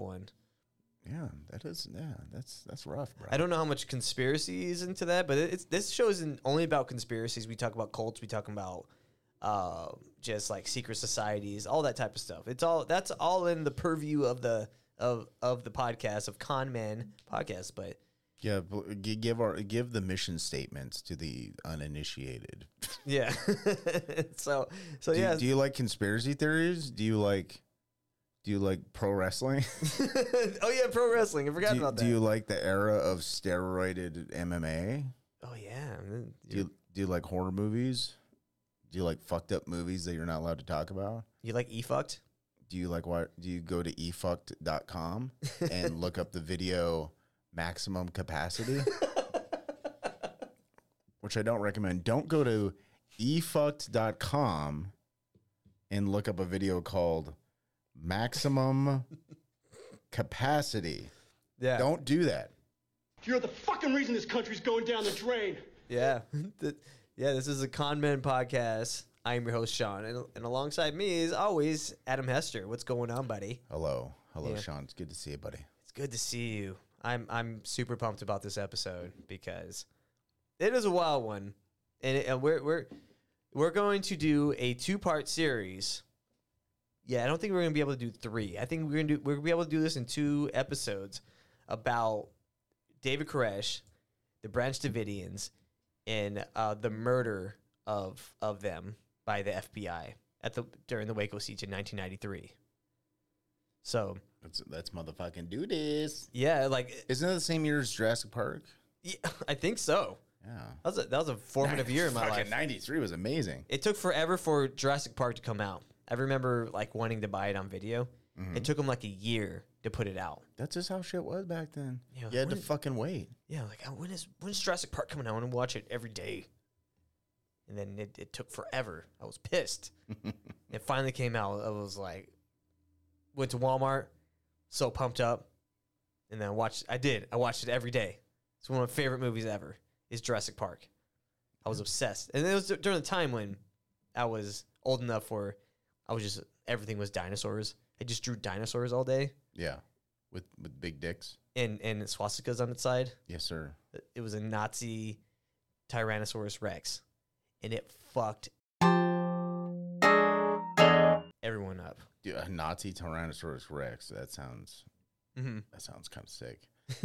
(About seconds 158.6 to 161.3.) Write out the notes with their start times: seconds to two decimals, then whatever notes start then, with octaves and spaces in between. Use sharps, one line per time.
158.81 F3 G4 C5 A5
160.02 G#3 D4 G#4 A4 C#5 A#5 E6
160.77 E2 D4 G#4 A4 C#5 D#5 G#5 F7